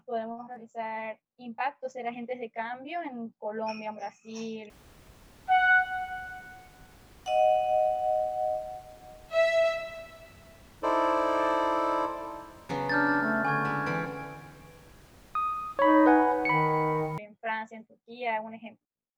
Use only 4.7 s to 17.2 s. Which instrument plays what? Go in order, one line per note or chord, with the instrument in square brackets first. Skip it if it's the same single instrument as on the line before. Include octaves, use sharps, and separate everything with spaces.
[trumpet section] F#5
[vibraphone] D#5 F#5
[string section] E5
[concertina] D#4 E4 A4 C5 D5
[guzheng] C#3 F#3 B3
[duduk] D4 [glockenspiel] F6 G6 A6
[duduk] A3
[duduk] D3 [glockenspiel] G#5 C#6 G#6
[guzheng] G#3 E4
[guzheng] E3 C4 B5 [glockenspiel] D7
[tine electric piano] D#6
[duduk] D#4 [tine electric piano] C#5 B5
[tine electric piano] B4 F#5 G#5
[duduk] D#3 [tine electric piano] B5 C#7